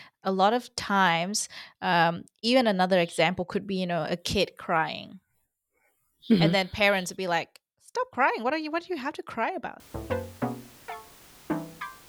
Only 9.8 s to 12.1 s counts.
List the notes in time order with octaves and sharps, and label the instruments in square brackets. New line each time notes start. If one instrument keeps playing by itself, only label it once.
[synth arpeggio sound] C#2 A2
F#2 A#3 B4 C5 G#5 A5
B2 A#3 B3 C#4 G#4
A4 F5 A5 C#6
E3 G3 A3 C4 D4 D#4
B5 C6 D6 G6 G#6 C7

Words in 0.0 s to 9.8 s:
a lot of times, um, even another example could be, you know, a kid crying, Mhm. and then parents would be like, "Stop crying! What are you? What do you have to cry about?